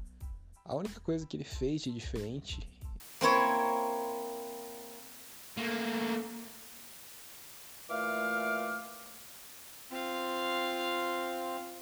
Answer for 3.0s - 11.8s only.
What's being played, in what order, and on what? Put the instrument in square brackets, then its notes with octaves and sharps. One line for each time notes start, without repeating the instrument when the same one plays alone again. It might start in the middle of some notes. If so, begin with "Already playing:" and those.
[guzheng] A#3 C4 E4 C#5
[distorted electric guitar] A3 A#3
[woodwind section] A#2 E3 A3 F5 D6 F6
[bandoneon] C4 [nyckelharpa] F4 F5